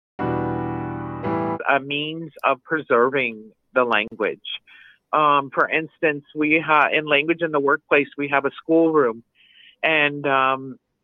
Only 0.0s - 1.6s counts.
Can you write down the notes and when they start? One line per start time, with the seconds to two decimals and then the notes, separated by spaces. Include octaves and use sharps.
0.19 E2 B2 G3 D4 F#4
1.23 A2 E3 G3 B3 E4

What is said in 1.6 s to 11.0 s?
a means of preserving the language. Um, for instance, we have in language in the workplace, we have a schoolroom, and um,